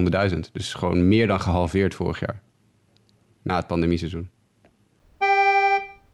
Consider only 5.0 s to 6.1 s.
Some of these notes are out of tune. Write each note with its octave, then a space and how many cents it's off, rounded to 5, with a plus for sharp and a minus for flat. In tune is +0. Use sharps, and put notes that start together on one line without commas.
G4 +30 G5 +5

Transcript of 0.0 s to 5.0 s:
700.000, dus gewoon meer dan gehalveerd vorig jaar. Na het pandemieseizoen.